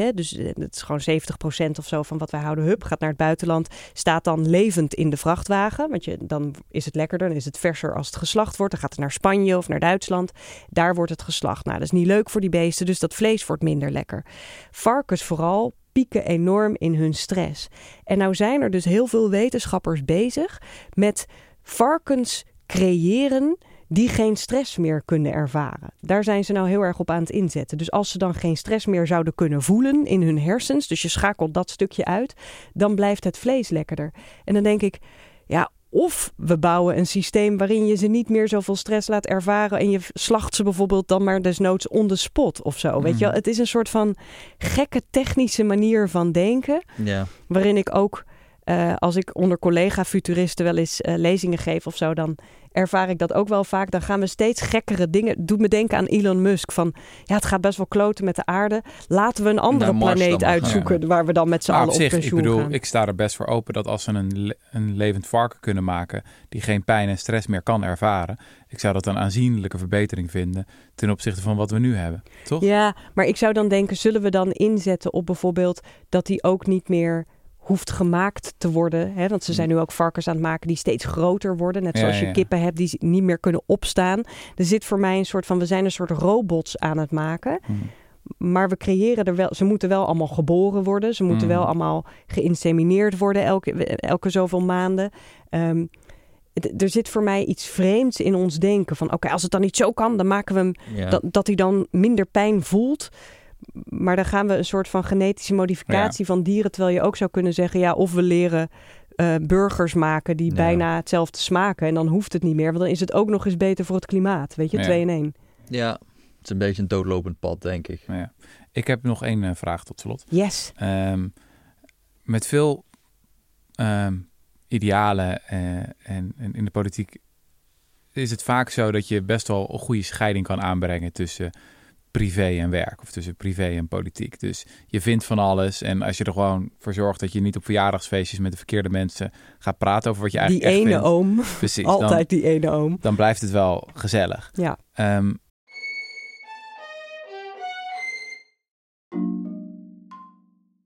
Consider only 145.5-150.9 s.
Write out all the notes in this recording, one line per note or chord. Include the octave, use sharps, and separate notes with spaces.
C#7
A5
D#5
G4
F#5
C7
F#3 A#3 D4 D#4 F4
G#3
C6